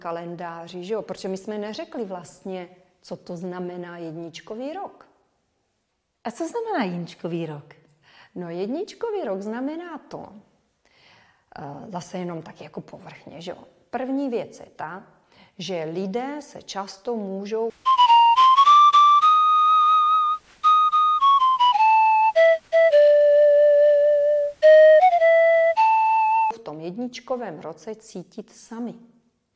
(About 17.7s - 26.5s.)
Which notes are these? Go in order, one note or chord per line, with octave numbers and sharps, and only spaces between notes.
C6
B5
A#5
C6
C#6
D6
D6
D#6
D#6
D#6
C#6
C6
B5
G#5
A5
E5
E5
D5
D#5
F#5
F5
E5
A5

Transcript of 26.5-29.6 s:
v tom jedničkovém roce cítit sami.